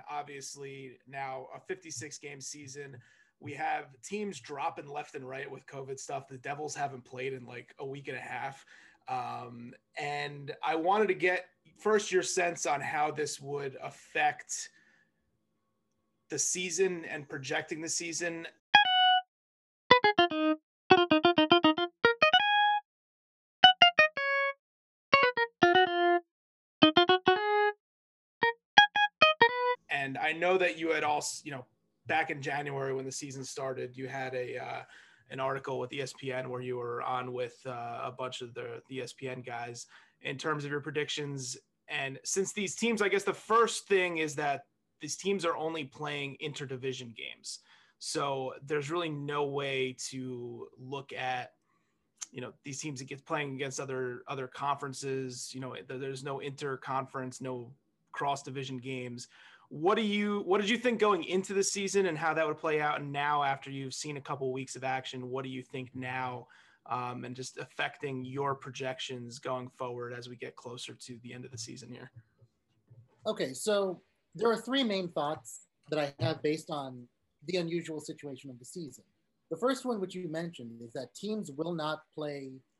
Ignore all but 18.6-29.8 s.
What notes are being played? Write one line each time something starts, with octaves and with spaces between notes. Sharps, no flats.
G#5
F#5
B4
G#4
F4
D#4
F#4
F4
D#4
F4
D#4
F4
D#4
F4
A#4
D#5
F#5
G#5
F#5
F5
D#5
C#5
C#5
B4
A#4
F4
F#4
F4
D#4
F4
F#4
F#4
G#4
A#4
G#5
G#5
D#5
A#4
B4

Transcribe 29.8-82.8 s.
And I know that you had also, you know, back in January when the season started, you had a uh, an article with ESPN where you were on with uh, a bunch of the, the ESPN guys in terms of your predictions. And since these teams, I guess the first thing is that these teams are only playing interdivision games. So there's really no way to look at, you know, these teams that get playing against other other conferences. You know, there's no inter-conference, no cross division games. What do you what did you think going into the season and how that would play out? And now after you've seen a couple weeks of action, what do you think now? Um, and just affecting your projections going forward as we get closer to the end of the season here. Okay, so there are three main thoughts that I have based on the unusual situation of the season. The first one, which you mentioned, is that teams will not play